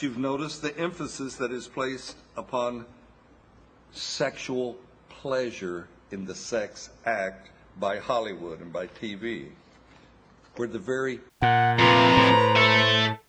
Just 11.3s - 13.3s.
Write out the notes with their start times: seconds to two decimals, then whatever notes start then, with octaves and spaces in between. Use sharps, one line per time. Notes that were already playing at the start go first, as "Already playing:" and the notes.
11.42 A#2 F#5
11.79 F2 C3 F4 B4 A#5
12.17 A2 C5
12.57 A4 E5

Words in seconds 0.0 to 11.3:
you've noticed the emphasis that is placed upon sexual pleasure in the sex act by Hollywood and by TV, where the very